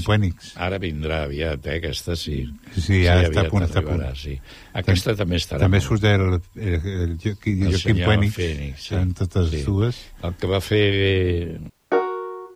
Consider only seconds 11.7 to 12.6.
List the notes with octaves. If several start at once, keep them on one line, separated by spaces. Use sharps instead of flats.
F#4 A#4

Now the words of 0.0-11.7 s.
és- Phoenix. Ara vindrà aviat, eh? Aquesta sí. Sí, ara està a punt, està a punt. Sí. Aquesta també estarà. També surt el, el, el, Joaquim, El Joaquim Phoenix, Phoenix, sí. en totes Sí. dues. El que va fer eh,